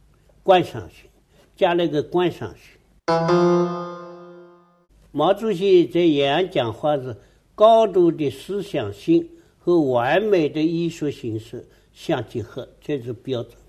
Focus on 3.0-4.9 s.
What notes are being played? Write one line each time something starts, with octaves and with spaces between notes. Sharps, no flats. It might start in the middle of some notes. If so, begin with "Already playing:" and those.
E3
F3